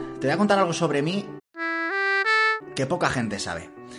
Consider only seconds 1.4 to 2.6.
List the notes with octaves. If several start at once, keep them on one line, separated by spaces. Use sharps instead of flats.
E4
G4
A4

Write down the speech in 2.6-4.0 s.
que poca gente sabe.